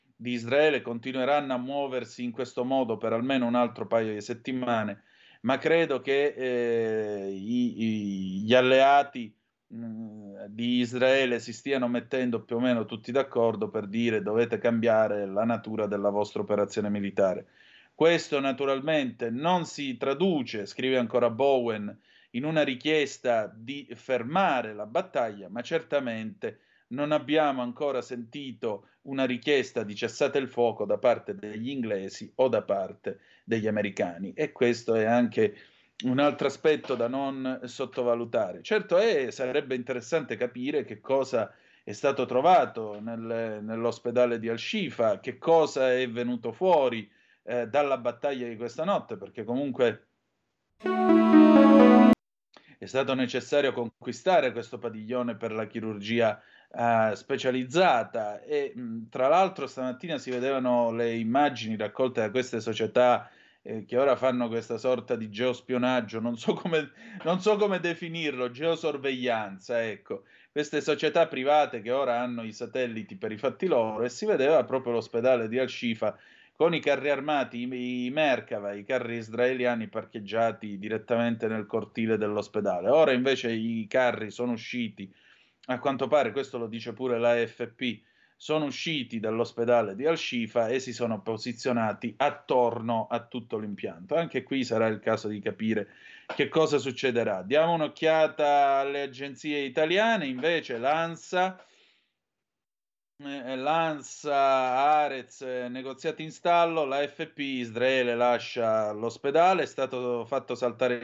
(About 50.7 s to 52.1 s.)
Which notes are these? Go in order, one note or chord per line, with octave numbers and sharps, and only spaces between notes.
A3 F#4
E4
D#4
C#4
B3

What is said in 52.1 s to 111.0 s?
è stato necessario conquistare questo padiglione per la chirurgia uh, specializzata e mh, tra l'altro stamattina si vedevano le immagini raccolte da queste società eh, che ora fanno questa sorta di geospionaggio, non so, come, non so come definirlo, geosorveglianza, ecco, queste società private che ora hanno i satelliti per i fatti loro e si vedeva proprio l'ospedale di Al-Shifa con i carri armati, i, i Merkava, i carri israeliani parcheggiati direttamente nel cortile dell'ospedale. Ora invece i carri sono usciti, a quanto pare, questo lo dice pure l'AFP, sono usciti dall'ospedale di Al-Shifa e si sono posizionati attorno a tutto l'impianto. Anche qui sarà il caso di capire che cosa succederà. Diamo un'occhiata alle agenzie italiane, invece l'ANSA eh, Lanza, Arez, negoziati in stallo, la FP Israele lascia l'ospedale, è stato fatto saltare